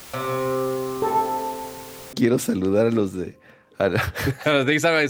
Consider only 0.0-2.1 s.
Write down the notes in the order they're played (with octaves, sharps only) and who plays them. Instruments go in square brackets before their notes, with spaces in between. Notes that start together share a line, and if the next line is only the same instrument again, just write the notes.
[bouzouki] C3
[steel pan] A4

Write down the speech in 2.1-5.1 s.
quiero saludar a los de. A, los de